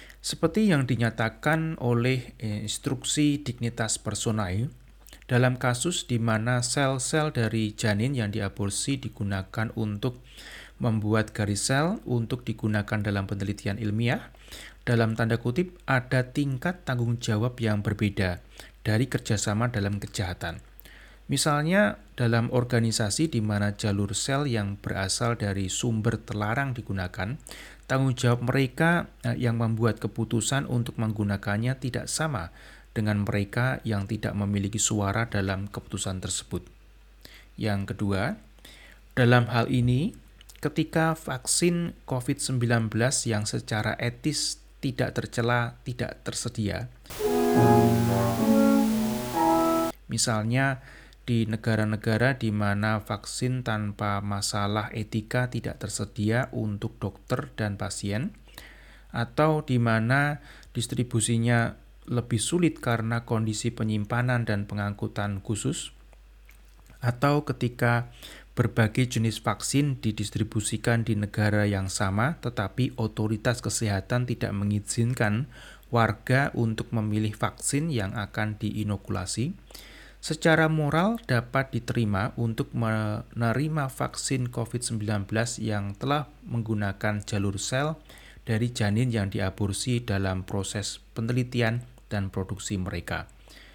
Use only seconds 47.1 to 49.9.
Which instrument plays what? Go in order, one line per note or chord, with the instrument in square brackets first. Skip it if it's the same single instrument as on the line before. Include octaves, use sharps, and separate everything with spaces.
[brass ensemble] B3 F4 G#4
[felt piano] F#2 A#2 G#5
[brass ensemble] G2
[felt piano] A3 [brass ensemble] C#4
[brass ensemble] B2
[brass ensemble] B2 E3 E4 [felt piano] G#5 A#5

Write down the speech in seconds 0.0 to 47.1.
seperti yang dinyatakan oleh eh, instruksi dignitas personae, dalam kasus di mana sel-sel dari janin yang diaborsi digunakan untuk membuat garis sel untuk digunakan dalam penelitian ilmiah, dalam tanda kutip ada tingkat tanggung jawab yang berbeda dari kerjasama dalam kejahatan. Misalnya dalam organisasi di mana jalur sel yang berasal dari sumber terlarang digunakan, tanggung jawab mereka eh, yang membuat keputusan untuk menggunakannya tidak sama dengan mereka yang tidak memiliki suara dalam keputusan tersebut. Yang kedua, dalam hal ini, ketika vaksin COVID-19 yang secara etis tidak tercela tidak tersedia,